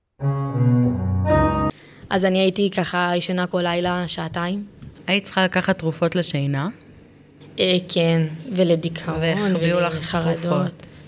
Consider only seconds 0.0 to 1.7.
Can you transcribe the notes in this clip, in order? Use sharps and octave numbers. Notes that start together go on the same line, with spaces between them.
C#3
B2
F#2
C#2 D#4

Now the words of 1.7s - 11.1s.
אז אני הייתי ככה ישנה כל לילה שעתיים. היית צריכה לקחת תרופות לשינה? אה, כן, ולדיכאון, ולחרדות.